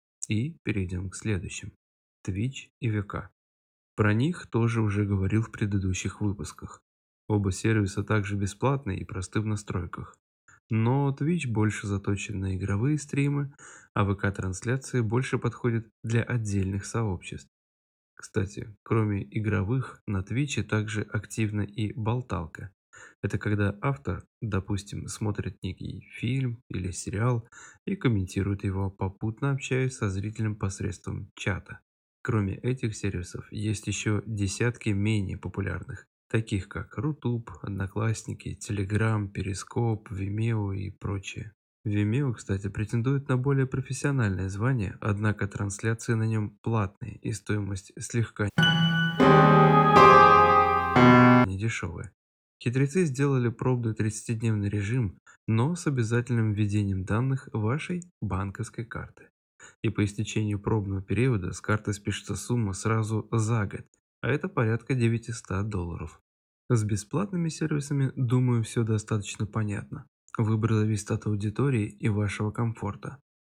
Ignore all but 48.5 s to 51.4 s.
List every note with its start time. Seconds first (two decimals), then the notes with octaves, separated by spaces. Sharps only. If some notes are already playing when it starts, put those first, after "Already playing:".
48.58 E3 F#6 F#7
49.20 D#2 G3 C4 G#4 C#5 C6
49.96 F2 G4 C5 D6
50.96 B2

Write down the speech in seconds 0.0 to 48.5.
И перейдем к следующим. Twitch и VK. Про них тоже уже говорил в предыдущих выпусках. Оба сервиса также бесплатны и просты в настройках. Но Twitch больше заточен на игровые стримы, а ВК-трансляции больше подходят для отдельных сообществ. Кстати, кроме игровых, на Twitch также активна и болталка. Это когда автор, допустим, смотрит некий фильм или сериал и комментирует его, попутно общаясь со зрителем посредством чата. Кроме этих сервисов, есть еще десятки менее популярных, таких как Рутуб, Одноклассники, Telegram, Перископ, Vimeo и прочее. Vimeo, кстати, претендует на более профессиональное звание, однако трансляции на нем платные и стоимость слегка